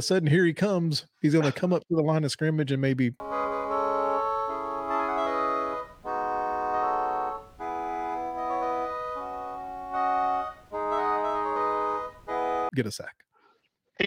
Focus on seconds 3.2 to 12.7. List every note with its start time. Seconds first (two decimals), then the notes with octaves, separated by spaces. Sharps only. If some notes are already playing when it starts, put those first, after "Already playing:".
Already playing: G#3 C#4
3.31 G#4 B4
3.50 G#4 B4
3.70 A4 C#5
4.48 C#4 E4 G#4
4.90 A5
4.99 G#5
5.08 F#5
5.17 E5
5.25 B4 D#5
6.04 G#3 B3 D#4 F#4
6.73 D#5
6.81 A4 C#5
7.59 B3 E4 G#4 B4
8.37 D#5
8.49 C#5
8.61 B4 D#5
9.15 C#4 F#4
9.93 D#5 F#5
10.71 G#3 D#4 G#4
10.91 E5
10.97 D#5 F#5
11.23 E5
11.34 D#5
11.45 C#5
11.55 B4 D#5
12.27 B3 E4 G#4 B4 D#5